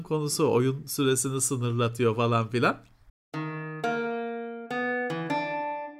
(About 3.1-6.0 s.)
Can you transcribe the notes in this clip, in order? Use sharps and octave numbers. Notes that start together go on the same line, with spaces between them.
D#3
A#3
B3
E3
D4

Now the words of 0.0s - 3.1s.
konusu oyun süresini sınırlatıyor falan filan.